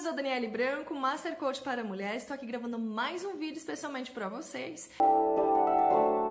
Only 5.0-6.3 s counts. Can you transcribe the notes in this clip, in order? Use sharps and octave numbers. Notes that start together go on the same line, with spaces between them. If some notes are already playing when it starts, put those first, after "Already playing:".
Already playing: G3 C4 D4 E4 G4 A4 D5 E5
G3 D4
F#5
E5
D5
F#3 A3 D4 C5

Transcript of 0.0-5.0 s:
Sou Daniele Branco, Master Coach para Mulheres. Estou aqui gravando mais um vídeo especialmente para vocês.